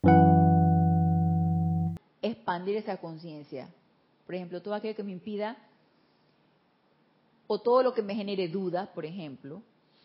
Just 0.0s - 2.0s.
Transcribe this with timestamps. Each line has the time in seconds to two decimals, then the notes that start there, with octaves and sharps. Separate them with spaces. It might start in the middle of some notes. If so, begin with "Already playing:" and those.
0.04 F#2 E3 F#5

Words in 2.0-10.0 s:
expandir esa conciencia. Por ejemplo, todo aquello que me impida, o todo lo que me genere duda, por ejemplo,